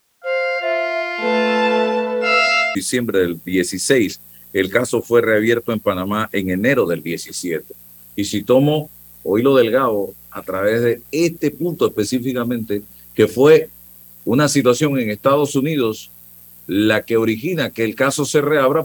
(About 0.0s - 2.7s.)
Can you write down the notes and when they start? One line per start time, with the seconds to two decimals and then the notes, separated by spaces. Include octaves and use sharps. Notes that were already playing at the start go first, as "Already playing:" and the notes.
0.24 C5 F5
0.62 F4 E5
1.21 A3 A4 B4 A5
2.23 E5 F5 E6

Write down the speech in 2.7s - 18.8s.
diciembre del 16, el caso fue reabierto en Panamá en enero del 17. Y si tomo lo Delgado a través de este punto específicamente, que fue una situación en Estados Unidos la que origina que el caso se reabra